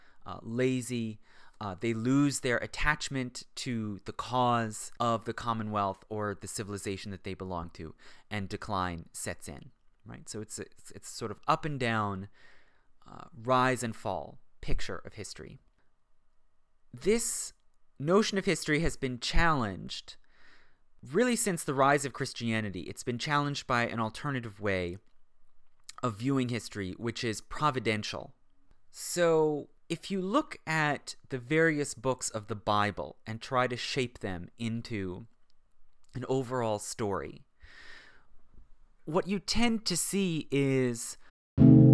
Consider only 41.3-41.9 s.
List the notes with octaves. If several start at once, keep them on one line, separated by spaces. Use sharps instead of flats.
C3 D#3 A3 C4